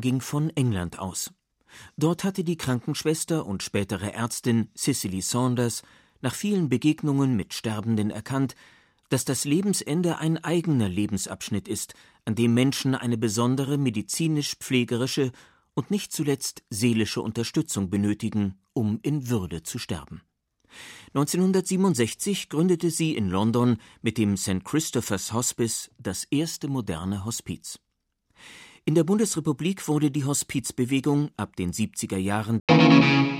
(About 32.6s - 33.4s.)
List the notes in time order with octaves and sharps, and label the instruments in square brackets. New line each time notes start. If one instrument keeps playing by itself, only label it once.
[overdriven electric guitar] D#3 [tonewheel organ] E3 A#3 C#4 E4
[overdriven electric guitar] D#3
C#3
C#3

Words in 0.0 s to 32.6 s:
ging von England aus. Dort hatte die Krankenschwester und spätere Ärztin Cicely Saunders nach vielen Begegnungen mit Sterbenden erkannt, dass das Lebensende ein eigener Lebensabschnitt ist, an dem Menschen eine besondere medizinisch-pflegerische und nicht zuletzt seelische Unterstützung benötigen, um in Würde zu sterben. 1967 gründete sie in London mit dem St. Christopher's Hospice das erste moderne Hospiz. In der Bundesrepublik wurde die Hospizbewegung ab den 70er Jahren